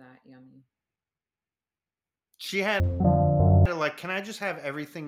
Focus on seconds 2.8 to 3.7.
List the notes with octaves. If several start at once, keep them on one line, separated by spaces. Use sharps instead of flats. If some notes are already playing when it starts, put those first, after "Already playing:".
Already playing: F2
F#3
D3 F3
F#2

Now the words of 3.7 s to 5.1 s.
to like, can I just have everything